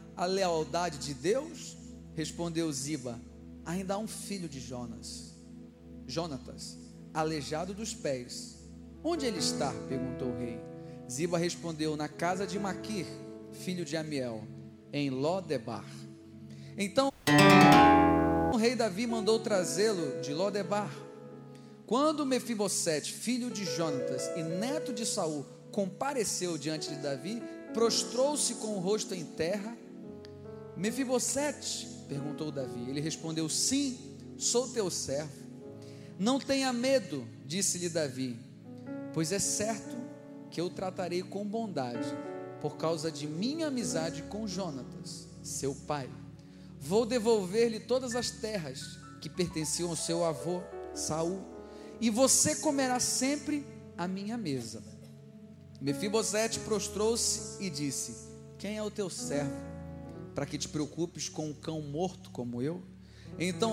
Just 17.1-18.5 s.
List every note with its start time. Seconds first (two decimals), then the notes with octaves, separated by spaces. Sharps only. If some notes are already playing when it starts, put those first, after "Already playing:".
17.27 D3
17.38 G3
17.50 F#3
17.61 E3
17.72 E2